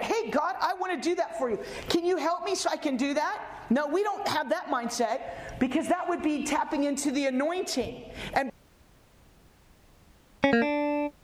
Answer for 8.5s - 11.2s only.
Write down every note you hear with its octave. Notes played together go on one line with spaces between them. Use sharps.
C#4
A#3
D4